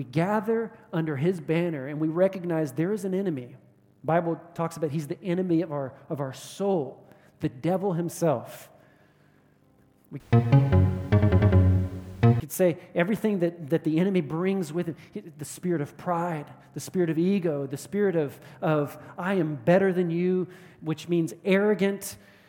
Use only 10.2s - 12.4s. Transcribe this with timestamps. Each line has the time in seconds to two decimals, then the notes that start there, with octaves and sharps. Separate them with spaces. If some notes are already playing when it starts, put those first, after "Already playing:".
10.33 A#2
10.52 C#3
10.72 F#2
11.12 G#2
11.22 G#2
11.32 F#2
11.42 G#2
11.52 F#2
12.23 A#2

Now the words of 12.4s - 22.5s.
could say everything that, that the enemy brings with it the spirit of pride, the spirit of ego, the spirit of, of I am better than you, which means arrogant,